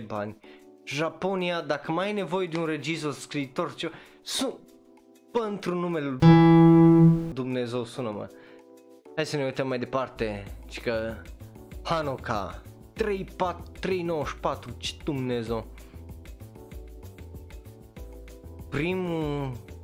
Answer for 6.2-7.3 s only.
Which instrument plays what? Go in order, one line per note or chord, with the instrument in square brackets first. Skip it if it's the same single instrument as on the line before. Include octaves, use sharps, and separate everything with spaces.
[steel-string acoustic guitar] E3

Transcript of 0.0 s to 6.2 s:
bani. Japonia, dacă mai ai nevoie de un regizor, scriitor, ce... Sun... Pentru numele lui